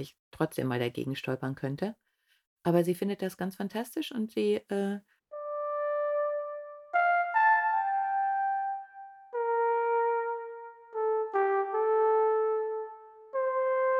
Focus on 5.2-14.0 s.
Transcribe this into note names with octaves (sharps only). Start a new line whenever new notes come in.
D5
F5
A5
G5
A#4
A4
G4
A4
C5